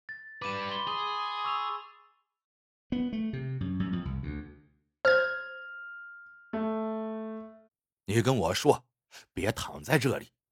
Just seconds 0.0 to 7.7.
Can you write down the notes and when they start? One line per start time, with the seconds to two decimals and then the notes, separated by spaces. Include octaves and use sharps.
0.09 A6
0.42 G3 B4 D6 D#7 E7
0.70 B5 C6 G7
0.87 G#4 D#6
1.44 C#6 E6 F7
2.92 B3
3.13 A3
3.33 C3
3.61 F#2
3.80 F#2
3.93 F2
4.05 C2
4.23 D2
5.05 C5 F6 G#6
6.53 A3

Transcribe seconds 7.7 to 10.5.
你跟我说，别躺在这里，